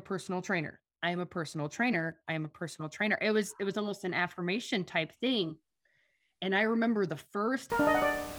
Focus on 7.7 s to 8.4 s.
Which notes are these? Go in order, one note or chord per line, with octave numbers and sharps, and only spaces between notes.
A#4
D4
D#5
F#5
D5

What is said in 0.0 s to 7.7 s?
personal trainer. I am a personal trainer. I am a personal trainer. It was, it was almost an affirmation type thing. And I remember the first